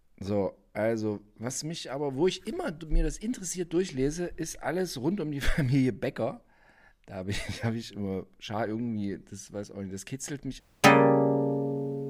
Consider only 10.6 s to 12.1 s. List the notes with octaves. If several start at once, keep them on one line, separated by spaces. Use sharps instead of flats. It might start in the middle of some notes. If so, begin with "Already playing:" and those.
C#3 G3 A#3 A4 D#5